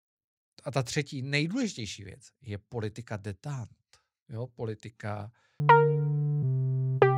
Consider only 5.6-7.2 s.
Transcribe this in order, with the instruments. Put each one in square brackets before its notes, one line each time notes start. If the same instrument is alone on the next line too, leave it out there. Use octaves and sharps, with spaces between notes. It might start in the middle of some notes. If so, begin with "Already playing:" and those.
Already playing: [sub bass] D3
[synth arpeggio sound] A#4
[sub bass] C3
[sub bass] C3 [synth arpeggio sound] G4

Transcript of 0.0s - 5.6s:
a ta třetí nejdůležitější věc je politika detant. Jo, politika